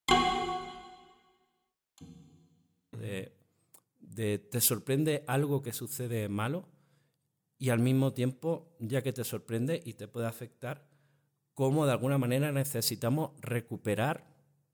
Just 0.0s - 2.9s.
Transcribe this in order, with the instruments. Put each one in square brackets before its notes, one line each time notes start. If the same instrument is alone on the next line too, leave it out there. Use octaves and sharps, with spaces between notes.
[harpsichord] F#4 C6